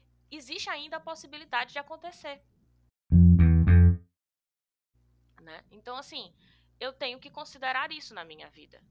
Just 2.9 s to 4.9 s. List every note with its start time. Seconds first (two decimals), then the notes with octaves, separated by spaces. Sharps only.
3.12 F2
3.39 E2
3.67 F2